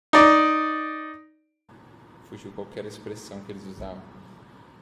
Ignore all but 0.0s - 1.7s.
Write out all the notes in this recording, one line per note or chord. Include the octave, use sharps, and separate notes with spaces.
D#4 D5